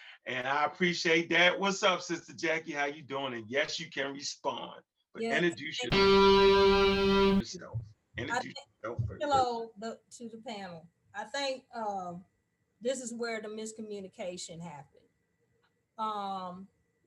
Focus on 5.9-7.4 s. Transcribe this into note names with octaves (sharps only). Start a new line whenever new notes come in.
G3